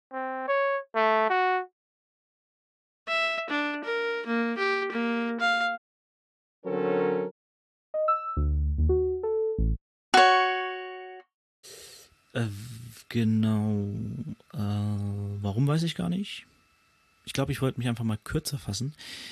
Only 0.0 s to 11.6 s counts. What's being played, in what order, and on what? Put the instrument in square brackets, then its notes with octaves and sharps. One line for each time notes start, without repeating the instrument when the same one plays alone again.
[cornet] C4
C#5
A3
F#4
[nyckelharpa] E5
D4
A#4
A#3
G4
A#3
F5
[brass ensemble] D3 F#3 C4 C#4 A4 A#4
[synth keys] D#5
E6
D2
D#2
F#4
A4
A1
[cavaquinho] F#4 C#5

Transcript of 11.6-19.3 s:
Äh, genau, äh, warum weiß ich gar nicht. Ich glaube, ich wollte mich einfach mal kürzer fassen,